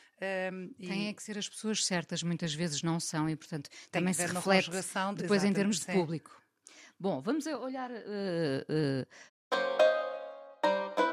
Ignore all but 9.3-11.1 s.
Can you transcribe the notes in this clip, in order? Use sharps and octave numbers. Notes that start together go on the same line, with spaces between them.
F#3 A#3 C#4 G4 C5
C#4 C5 D#5 F5 G5
G3 C5 D5 A#5
C4 E4 B4 C5